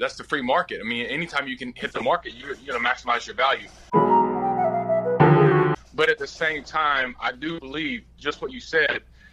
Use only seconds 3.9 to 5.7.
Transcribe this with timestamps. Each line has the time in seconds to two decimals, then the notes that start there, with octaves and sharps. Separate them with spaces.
3.93 B1 B2 G#3 B5
4.09 A#5
4.35 F#5
4.41 G5
4.57 F#5
4.64 E5
4.72 F5
4.88 E5
5.04 B4
5.20 D#2 D3 F3 A#4
5.36 G#4
5.46 G4
5.51 F#4